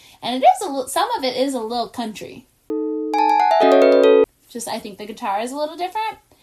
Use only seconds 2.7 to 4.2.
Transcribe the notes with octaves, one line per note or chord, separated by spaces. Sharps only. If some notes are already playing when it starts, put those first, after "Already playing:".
Already playing: D#4 A4
G#5
A5
G#5
F#5
E5
C#4 F#4 A4 D#5
C#5
B4
B4
A4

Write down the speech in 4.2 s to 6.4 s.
Just I think the guitar is a little different.